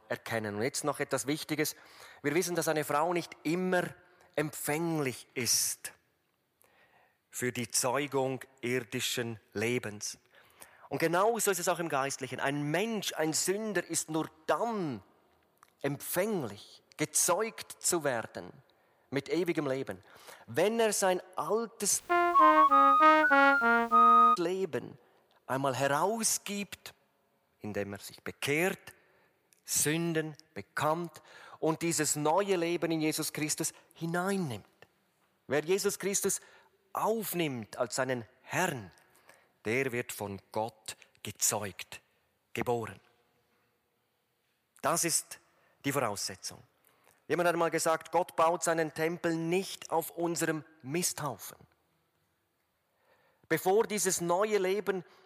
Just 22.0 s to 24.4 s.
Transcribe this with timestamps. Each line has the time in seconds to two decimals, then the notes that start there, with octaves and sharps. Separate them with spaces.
22.10 F4
22.34 C#6
22.39 D#4 C6
22.55 C#6
22.70 C#4 D#6
23.00 D#4
23.22 F#6
23.31 C#4 F6
23.62 A#3
23.91 A#3 D#6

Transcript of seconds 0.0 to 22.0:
Erkennen. Und jetzt noch etwas Wichtiges. Wir wissen, dass eine Frau nicht immer empfänglich ist für die Zeugung irdischen Lebens. Und genauso ist es auch im Geistlichen. Ein Mensch, ein Sünder ist nur dann empfänglich, gezeugt zu werden mit ewigem Leben, wenn er sein altes